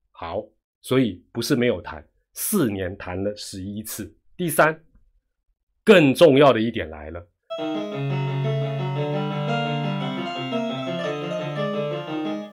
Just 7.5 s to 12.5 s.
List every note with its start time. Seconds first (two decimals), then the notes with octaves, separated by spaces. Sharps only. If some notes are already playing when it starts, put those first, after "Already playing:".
Already playing: E5
7.59 D#3
7.75 G#3
7.92 C#3
8.10 F#3
8.27 C#3
8.44 A3
8.62 C#3
8.79 F#3
8.96 D3
9.13 G3
9.30 D3
9.48 A#3 F5
9.65 D3
9.84 G3
10.00 C3 F#5
10.17 F3
10.26 F5
10.36 C3
10.52 A#3 E5
10.70 C3
10.78 E5
10.87 F3
10.99 D5
11.04 D3 D#5
11.21 F3
11.31 D#5
11.39 D3
11.56 G#3 D5
11.74 D3
11.91 F3
12.08 D#3
12.25 G#3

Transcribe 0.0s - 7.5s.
好。所以不是没有谈，四年谈了十一次。第三，更重要的一点来了，